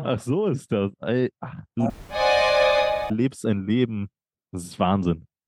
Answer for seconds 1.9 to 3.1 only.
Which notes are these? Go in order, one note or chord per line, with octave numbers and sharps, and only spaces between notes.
C5 D5 D#5 F#5 G#5 D#6